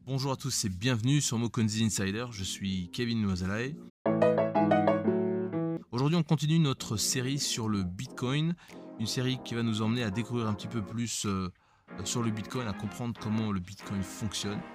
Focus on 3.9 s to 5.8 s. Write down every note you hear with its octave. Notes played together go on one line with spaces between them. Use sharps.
A2 E3 C#5
B4 D#5
C#5 E5
G#2 E3 E5 G#5
D#5 F#5
C#5
A2 F#3
E3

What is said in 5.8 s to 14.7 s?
Aujourd'hui on continue notre série sur le Bitcoin, une série qui va nous emmener à découvrir un petit peu plus euh, sur le Bitcoin, à comprendre comment le Bitcoin fonctionne.